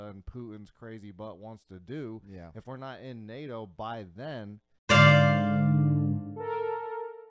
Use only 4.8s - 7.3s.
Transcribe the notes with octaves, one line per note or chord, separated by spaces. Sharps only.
G#2 D3 C5 D5 F5
A4 A#4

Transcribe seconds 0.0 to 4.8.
and Putin's crazy butt wants to do, Yeah. if we're not in NATO by then,